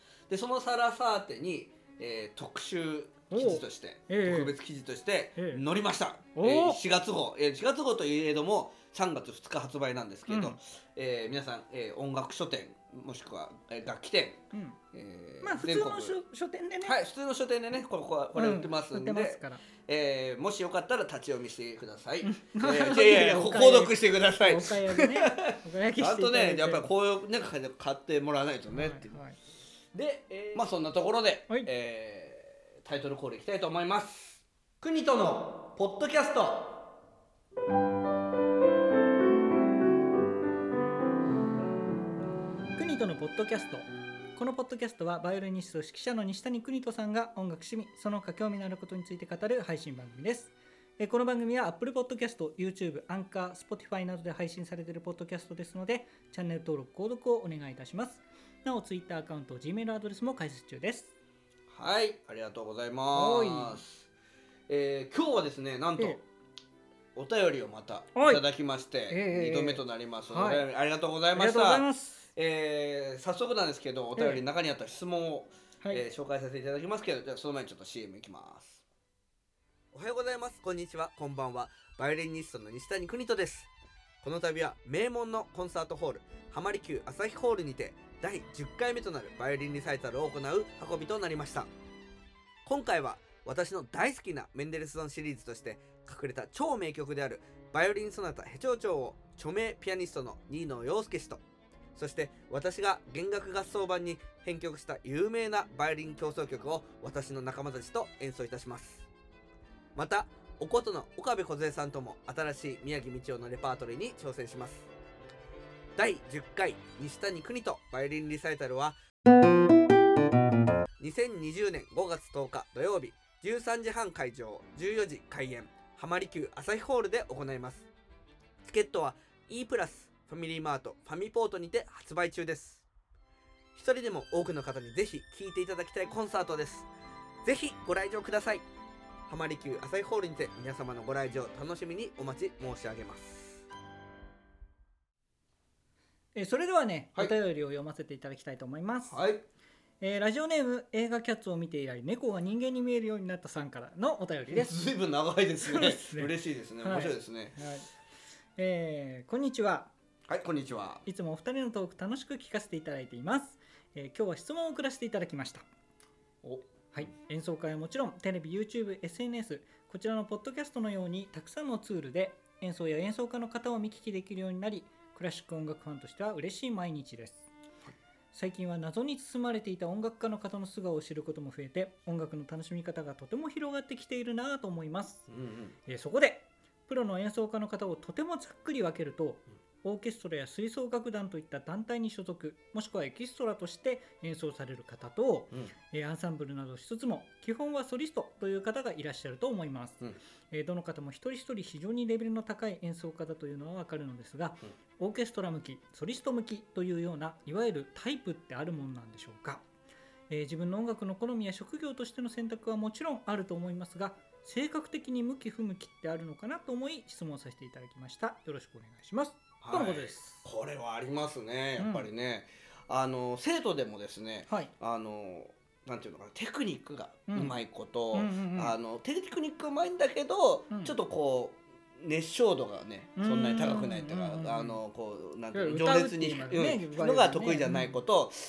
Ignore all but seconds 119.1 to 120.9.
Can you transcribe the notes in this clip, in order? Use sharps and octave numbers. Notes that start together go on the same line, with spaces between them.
B3
F3
E4
G4
D3
B2
A#2
F2